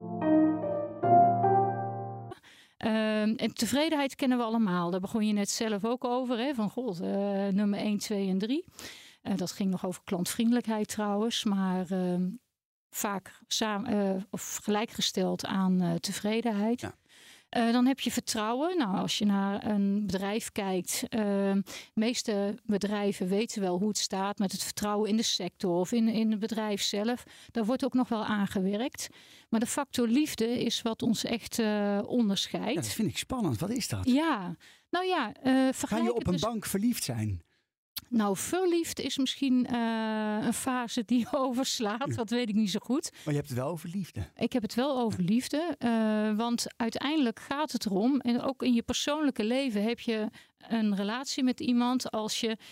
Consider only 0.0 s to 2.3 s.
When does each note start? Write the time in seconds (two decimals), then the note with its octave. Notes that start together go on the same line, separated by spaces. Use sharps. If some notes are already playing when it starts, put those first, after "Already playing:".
Already playing: A2 F3 A3
0.21 D#4 D#5
0.62 D5
1.02 A#2 G3 C4 F4 F5
1.43 G4 G5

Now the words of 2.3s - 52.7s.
Um, en tevredenheid kennen we allemaal. Daar begon je net zelf ook over. Hè? Van god, uh, nummer 1, 2 en 3. Uh, dat ging nog over klantvriendelijkheid trouwens. Maar vaak samen, eh, of gelijkgesteld aan eh, tevredenheid. Ja. Eh, dan heb je vertrouwen. Nou, als je naar een bedrijf kijkt, eh, de meeste bedrijven weten wel hoe het staat met het vertrouwen in de sector of in, in het bedrijf zelf. Daar wordt ook nog wel aan gewerkt. Maar de factor liefde is wat ons echt eh, Ja, onderscheidt. dat vind ik spannend. Wat is dat? Ja, nou ja, eh Ga vergelijk je op een dus- bank verliefd zijn? Nou, verliefd is misschien eh, een fase die overslaat. Dat weet ik niet zo goed. Maar je hebt het wel over liefde. Ik heb het wel over liefde. eh, want uiteindelijk gaat het erom. En ook in je persoonlijke leven heb je een relatie met iemand. Als je,